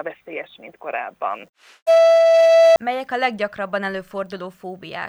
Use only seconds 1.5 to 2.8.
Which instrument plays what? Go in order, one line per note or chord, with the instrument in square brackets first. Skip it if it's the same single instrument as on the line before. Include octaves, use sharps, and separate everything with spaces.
[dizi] E5